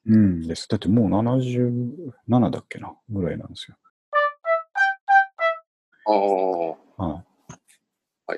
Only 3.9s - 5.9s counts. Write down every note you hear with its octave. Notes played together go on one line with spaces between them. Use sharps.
D5
E5
G5
G5
E5